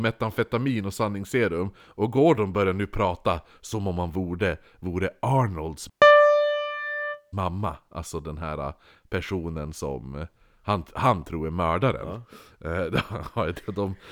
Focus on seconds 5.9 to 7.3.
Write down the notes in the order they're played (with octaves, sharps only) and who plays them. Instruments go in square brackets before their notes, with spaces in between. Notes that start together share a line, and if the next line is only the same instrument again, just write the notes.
[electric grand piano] D5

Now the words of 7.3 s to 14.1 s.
mamma. Alltså den här personen som eh, han, han tror är mördaren. Eh, ja, de,